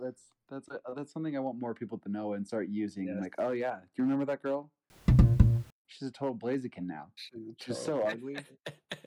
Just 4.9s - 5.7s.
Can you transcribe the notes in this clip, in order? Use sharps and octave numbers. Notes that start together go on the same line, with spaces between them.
B2
A#2
A#2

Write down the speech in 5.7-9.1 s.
She's a total Blaziken now. She's She's so ugly.